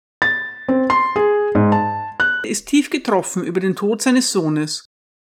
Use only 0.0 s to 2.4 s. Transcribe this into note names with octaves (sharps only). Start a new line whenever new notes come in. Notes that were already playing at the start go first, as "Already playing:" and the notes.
A6
C4
C6
G#4
G#2
A5
F#6